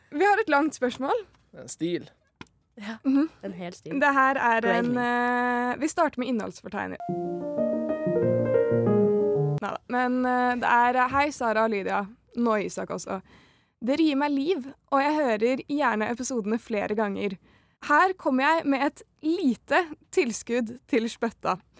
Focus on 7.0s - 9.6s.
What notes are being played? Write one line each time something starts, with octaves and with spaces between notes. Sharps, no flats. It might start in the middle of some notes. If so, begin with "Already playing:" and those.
Already playing: F5
F3
D4
D4
A#3 D#5
D#4
D#4 D#5
F3
A#4
A#2 C5
D4
C5
D4 A#4
A#2
G#3 G#4
G#3
D4
D3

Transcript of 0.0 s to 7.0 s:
Vi har et langt spørsmål. En Stil. Ja, En hel stil. Det her er en Grinding. eh, Vi starter med innholdsfortegning.